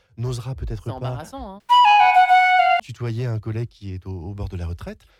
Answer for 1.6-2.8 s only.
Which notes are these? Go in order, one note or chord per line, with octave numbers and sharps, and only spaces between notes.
B5
G#5
F#5
F#5
F#5
F5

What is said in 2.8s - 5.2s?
tutoyer un collègue qui est au, bord de la retraite.